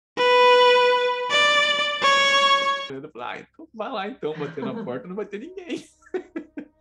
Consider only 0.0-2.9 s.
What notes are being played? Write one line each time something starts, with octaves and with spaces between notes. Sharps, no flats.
B4
D5
C#5